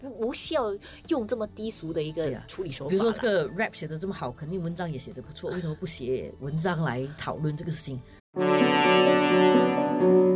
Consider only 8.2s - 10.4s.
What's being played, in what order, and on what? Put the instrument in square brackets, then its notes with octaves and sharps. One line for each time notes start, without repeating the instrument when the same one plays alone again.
[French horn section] D3 [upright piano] F#3
[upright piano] B3
F#3
D4
F#3
B3
D4
F#3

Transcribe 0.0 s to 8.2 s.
不需要用这么低俗的一个处理手法。比如说这个 rap 写的这么好，肯定文章也写的不错，为什么不写文章来讨论这个事情，